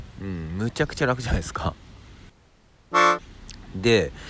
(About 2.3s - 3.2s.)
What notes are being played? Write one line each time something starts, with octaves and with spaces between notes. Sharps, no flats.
F3 D4 A4 C#6